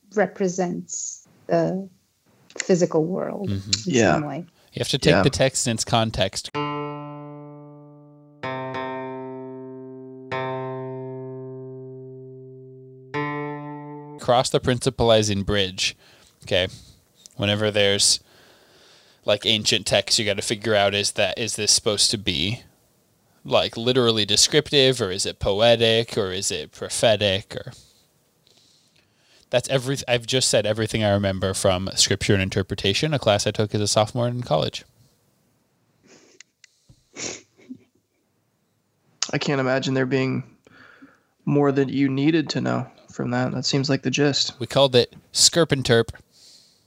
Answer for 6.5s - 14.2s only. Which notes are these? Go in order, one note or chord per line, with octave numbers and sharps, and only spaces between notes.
D3
C3
C3
C3
D3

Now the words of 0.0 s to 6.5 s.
represents the physical world Mhm. in Yeah. some way. You have to take Yeah. the text in its context.